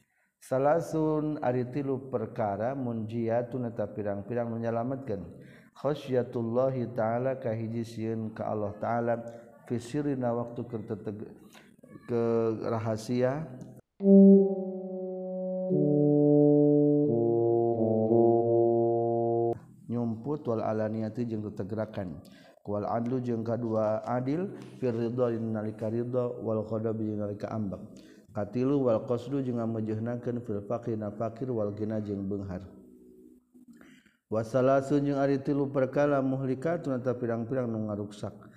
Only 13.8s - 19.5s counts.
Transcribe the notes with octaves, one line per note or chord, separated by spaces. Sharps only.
G3
F#3
D3
A#2
A2
A#2
A#2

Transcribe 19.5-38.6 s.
nyumput wal alaniati jeung tetegerakan wal adlu jeung kadua adil fir ridha nalika ridha wal ghadab jeung nalika ambak katilu wal qasdu jeung ngamejeunanakeun fil faqir na fakir wal gina jeung beunghar wasalasun jeung ari tilu perkara muhlikatun eta pirang-pirang nu ngaruksak.